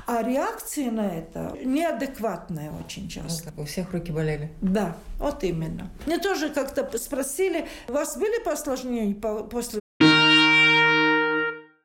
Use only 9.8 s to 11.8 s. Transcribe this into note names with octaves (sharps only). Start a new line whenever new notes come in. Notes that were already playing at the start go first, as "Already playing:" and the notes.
D#3 A#4